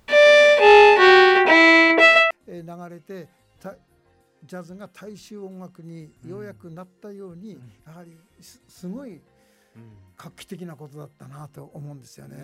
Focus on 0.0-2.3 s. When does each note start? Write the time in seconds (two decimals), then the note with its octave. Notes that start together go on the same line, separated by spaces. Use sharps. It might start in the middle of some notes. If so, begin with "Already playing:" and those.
0.10 D5
0.60 G#4 A5
0.98 F#4 G4
1.47 E4
1.99 E5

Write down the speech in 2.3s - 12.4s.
えー流れてたジャズが大衆音楽にようやくなったように、うん。やはりすすごいうん画期的なことだったなと思うんですよね。